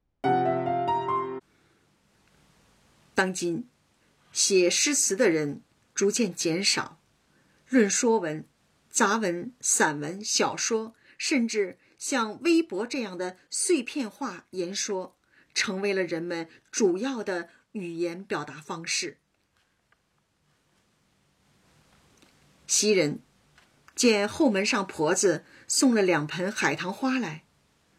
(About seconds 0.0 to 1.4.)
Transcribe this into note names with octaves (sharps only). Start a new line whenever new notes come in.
C3 F3 F#5
E5
F5
A#5
C6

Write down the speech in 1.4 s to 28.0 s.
当今写诗词的人逐渐减少，论说文、杂文、散文、小说，甚至像微博这样的碎片化言说。成为了人们主要的语言表达方式。袭人见后门上婆子送了两盆海棠花来，